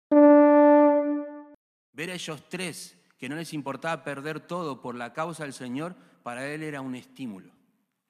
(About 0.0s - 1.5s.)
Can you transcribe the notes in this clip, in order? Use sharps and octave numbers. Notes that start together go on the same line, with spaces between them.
D4